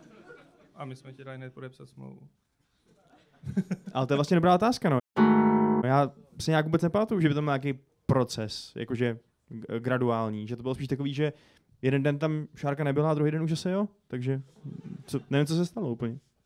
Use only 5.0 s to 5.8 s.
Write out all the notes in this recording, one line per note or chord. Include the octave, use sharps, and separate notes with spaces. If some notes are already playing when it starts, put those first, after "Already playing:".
G#2 D#3 A3 F#4 B5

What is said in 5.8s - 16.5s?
Já si nějak vůbec nepamatuju, že by to byl nějaký proces, jakože graduální, že to bylo spíš takový, že jeden den tam šárka nebyla a druhý den už se jo, takže co, nevím, co se stalo úplně.